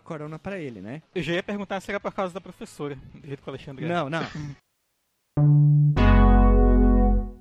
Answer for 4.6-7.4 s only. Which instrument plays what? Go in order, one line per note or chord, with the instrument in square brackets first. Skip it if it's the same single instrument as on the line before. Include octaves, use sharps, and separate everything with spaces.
[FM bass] D3
[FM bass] F#1 [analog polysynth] G#3 B3 F#4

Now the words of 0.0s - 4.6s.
corona para ele, né? Eu já ia perguntar se era por causa da professora, do jeito que o Alexandre Não, não.